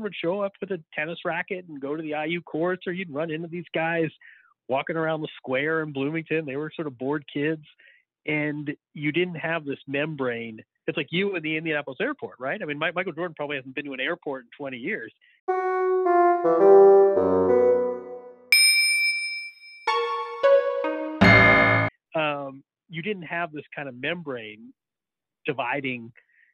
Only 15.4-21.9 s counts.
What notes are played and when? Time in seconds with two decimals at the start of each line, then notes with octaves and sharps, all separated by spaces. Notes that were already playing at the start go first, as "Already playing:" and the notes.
15.48 F#4
16.05 F4
16.44 E3
16.60 G3
17.16 F#2
17.48 B3
18.52 D7
19.87 A#4 A5 C#6
20.43 B4 C#5
20.84 D#4
21.21 A1 C7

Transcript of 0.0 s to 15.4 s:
would show up with a tennis racket and go to the IU courts, or you'd run into these guys walking around the square in Bloomington. They were sort of bored kids, and you didn't have this membrane. It's like you in the Indianapolis airport, right? I mean, Michael Jordan probably hasn't been to an airport in 20 years,